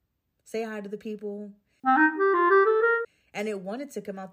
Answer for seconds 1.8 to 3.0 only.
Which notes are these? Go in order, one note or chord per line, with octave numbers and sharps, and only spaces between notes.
C4
D#4
G4
F4
G4
A4
A#4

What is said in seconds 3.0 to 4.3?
And it wanted to come out.